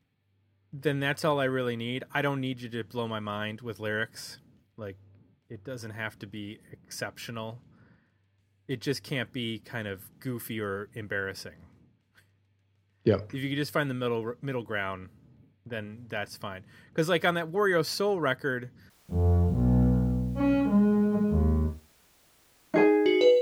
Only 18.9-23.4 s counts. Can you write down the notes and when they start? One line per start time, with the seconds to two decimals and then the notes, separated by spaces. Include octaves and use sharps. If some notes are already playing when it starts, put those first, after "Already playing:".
19.11 F2
19.53 B1
20.37 C#4
20.69 G#3
21.29 D#2
22.74 D#4 G#4 G#5
23.06 F#4
23.21 B4